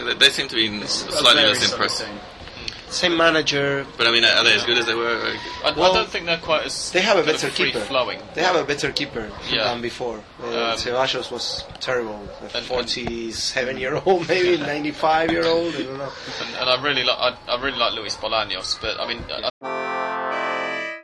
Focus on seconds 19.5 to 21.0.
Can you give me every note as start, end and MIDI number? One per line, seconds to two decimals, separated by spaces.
19.64 20.86 48
19.64 20.86 53
19.64 20.86 57
19.64 20.14 67
20.31 20.95 64
20.31 20.95 74
20.31 20.95 75